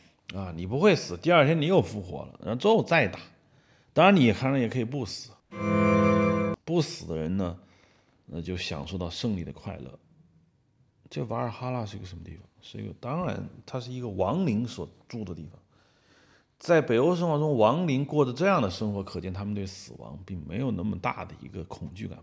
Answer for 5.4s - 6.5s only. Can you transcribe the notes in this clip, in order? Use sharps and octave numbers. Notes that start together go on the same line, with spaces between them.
F2 G#2 E3 C5 D6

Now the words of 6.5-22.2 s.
不死的人呢，那就享受到胜利的快乐。这瓦尔哈拉是一个什么地方？是一个，当然它是一个亡灵所住的地方。在北欧神话中，亡灵过着这样的生活，可见他们对死亡并没有那么大的一个恐惧感。